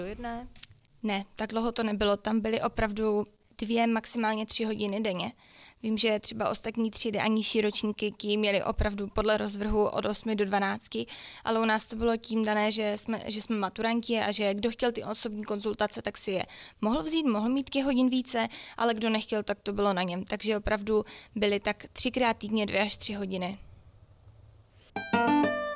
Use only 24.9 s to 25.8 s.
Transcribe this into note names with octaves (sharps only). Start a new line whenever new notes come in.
G5
A#3
D4
D5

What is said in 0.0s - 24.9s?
do jedné? Ne, tak dlouho to nebylo. Tam byly opravdu dvě, maximálně tři hodiny denně. Vím, že třeba ostatní třídy a nižší ročníky měli opravdu podle rozvrhu od 8 do 12, ale u nás to bylo tím dané, že jsme, že jsme maturanti a že kdo chtěl ty osobní konzultace, tak si je mohl vzít, mohl mít těch hodin více, ale kdo nechtěl, tak to bylo na něm. Takže opravdu byly tak třikrát týdně dvě až tři hodiny.